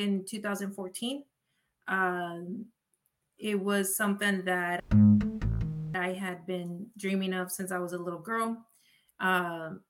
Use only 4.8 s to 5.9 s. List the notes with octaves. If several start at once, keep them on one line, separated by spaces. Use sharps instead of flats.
G#2
A3
A1
D#3